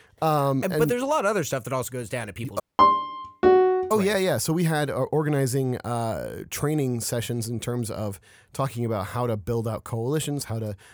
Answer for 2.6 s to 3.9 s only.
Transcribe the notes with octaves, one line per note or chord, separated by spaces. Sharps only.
C6
F#4